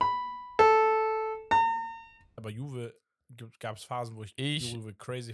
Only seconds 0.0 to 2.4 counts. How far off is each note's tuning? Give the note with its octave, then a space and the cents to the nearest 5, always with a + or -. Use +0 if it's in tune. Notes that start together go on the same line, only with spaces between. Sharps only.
B5 +0
A4 -5
A#5 -40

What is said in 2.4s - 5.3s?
aber Juve, gab es Phasen, wo ich, Ich crazy